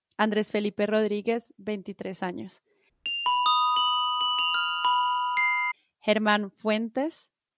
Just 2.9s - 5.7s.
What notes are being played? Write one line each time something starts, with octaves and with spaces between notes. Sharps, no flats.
F7
B5
D#6
F#7
F#7
F7
F6
B5
C7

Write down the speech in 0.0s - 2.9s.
Andrés Felipe Rodríguez, 23 años.